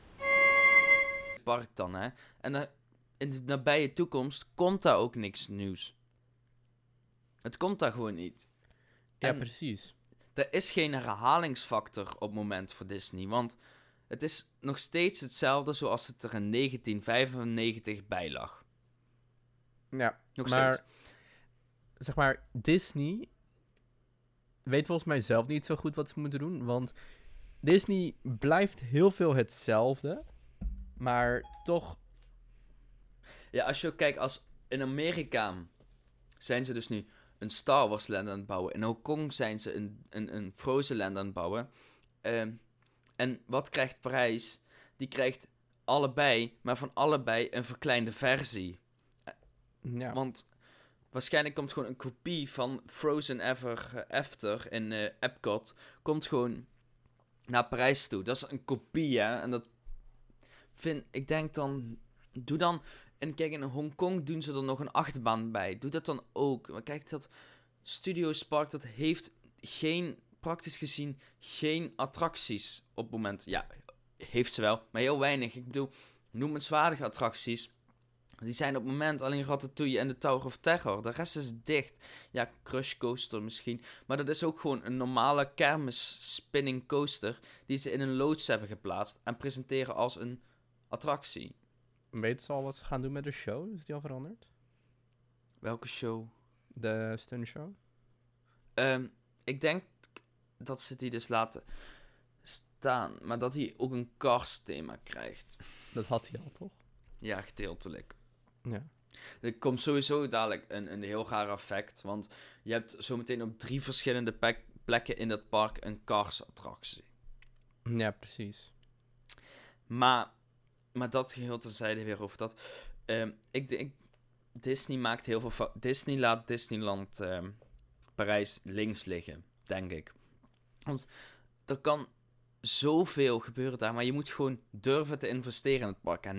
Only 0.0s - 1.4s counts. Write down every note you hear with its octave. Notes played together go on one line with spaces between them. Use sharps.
C#5 C7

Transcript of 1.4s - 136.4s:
park dan, hè. En in de nabije toekomst komt daar ook niks nieuws. Het komt daar gewoon niet. Ja, En- precies. er is geen herhalingsfactor op het moment voor Disney. Want het is nog steeds hetzelfde zoals het er in 1995 bij lag. Ja, Nog maar steeds. zeg maar, Disney weet volgens mij zelf niet zo goed wat ze moeten doen. Want Disney blijft heel veel hetzelfde. Maar toch. Ja, als je kijkt, als in Amerika zijn ze dus nu een Star Wars land aan het bouwen. In Hongkong zijn ze een, een, een Frozen land aan het bouwen. Ehm, en wat krijgt Parijs? Die krijgt allebei, maar van allebei een verkleinde versie. Ja, Want waarschijnlijk komt gewoon een kopie van Frozen Ever eh, After in eh, Epcot. Komt gewoon naar Parijs toe. Dat is een kopie, hè. En dat vind ik denk dan... Doe dan... En kijk, in Hongkong doen ze er nog een achtbaan bij. Doe dat dan ook. Maar kijk, dat Studios Park, dat heeft geen praktisch gezien geen attracties op het moment. Ja, heeft ze wel, maar heel weinig. Ik bedoel, noemenswaardige attracties. Die zijn op het moment alleen Ratatouille en de Tower of Terror. De rest is dicht. Ja, Crush Coaster misschien. Maar dat is ook gewoon een normale kermis spinning coaster. Die ze in een loods hebben geplaatst. En presenteren als een attractie. Weet ze al wat ze gaan doen met de show? Is die al veranderd? Welke show? De stunt show? Ehm, ik denk dat ze die dus laten staan. Maar dat hij ook een Cars thema krijgt. Dat had hij al, toch? Ja, gedeeltelijk. Ja. Er komt sowieso dadelijk een, een heel raar effect. Want je hebt zometeen op drie verschillende plekken in dat park een Cars-attractie. Ja, precies. Maar, maar dat geheel terzijde weer over dat. Ehm, ik denk, Disney maakt heel veel. Disney laat Disneyland ehm, Parijs links liggen, denk ik. Want er kan zoveel gebeuren daar, maar je moet gewoon durven te investeren in het park. En